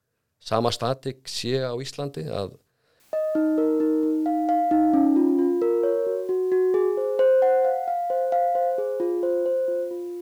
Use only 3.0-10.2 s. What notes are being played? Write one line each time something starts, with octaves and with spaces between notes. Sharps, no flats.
D#5
D#4
A#4
D#4
D#4
F5
F5
D#4
C#4
F4
F4
A#4
C#5
F#4
F#4
F#4
G#4
C5
C5
F#5
F5
F5
C5
F5
C5
G#4
F4
C5
C5
F4
F4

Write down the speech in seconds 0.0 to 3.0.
sama statik sé á Íslandi að